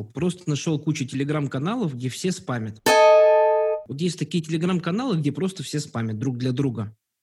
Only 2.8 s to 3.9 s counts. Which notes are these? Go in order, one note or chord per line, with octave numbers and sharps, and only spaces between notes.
A4 D#5 G#5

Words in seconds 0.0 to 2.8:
Просто нашел кучу телеграм-каналов, где все спамят.